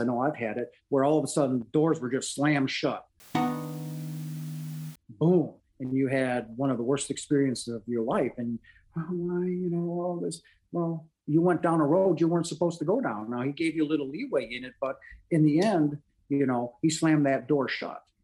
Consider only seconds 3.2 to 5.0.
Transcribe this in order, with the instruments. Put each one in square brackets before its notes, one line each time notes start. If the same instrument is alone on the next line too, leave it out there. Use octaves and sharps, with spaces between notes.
[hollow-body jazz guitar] D#3 B3 D4 D#4 F#5 A#5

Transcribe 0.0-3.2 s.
I know I've had it where all of a sudden doors were just slammed shut.